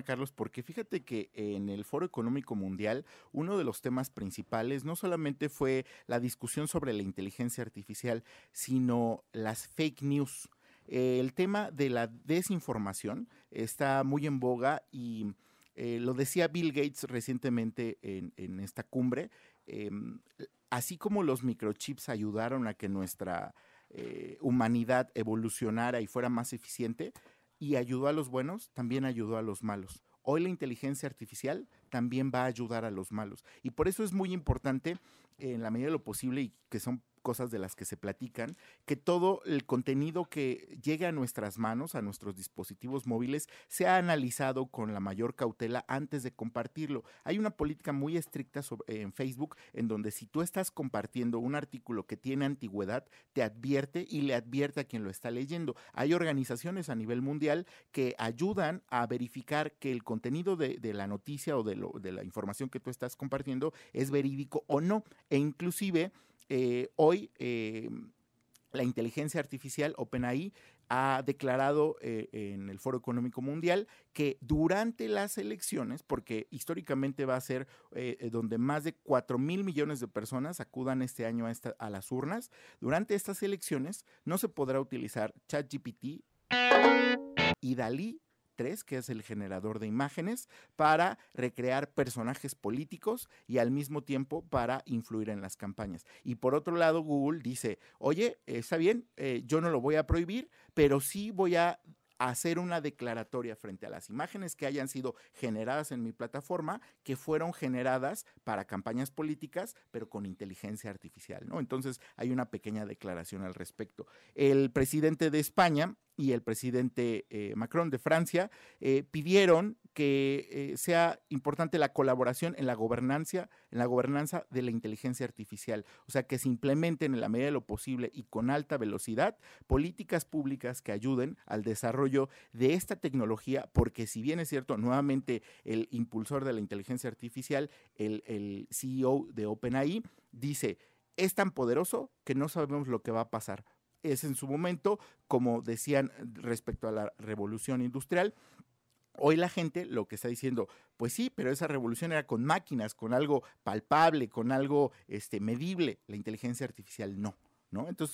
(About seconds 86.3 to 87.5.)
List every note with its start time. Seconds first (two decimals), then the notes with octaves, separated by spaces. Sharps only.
86.52 B3
86.71 G#3 C#5
86.83 C#4 A#4
87.38 E2 A4